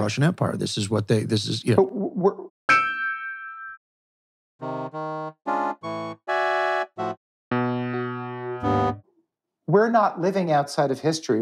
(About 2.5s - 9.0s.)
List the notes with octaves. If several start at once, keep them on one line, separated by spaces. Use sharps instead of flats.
E6 G6 C#7 D7 E7
C3 D#3
D#3
G#3 C#4 D4 F4
A2 E3 C#6
F#4 D5 E5 G#5
A2 F3 F#4 E5
B2
F#4
D#2 G#2 B3 D4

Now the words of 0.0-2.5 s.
the Russian Empire. This is what they. This is yeah. But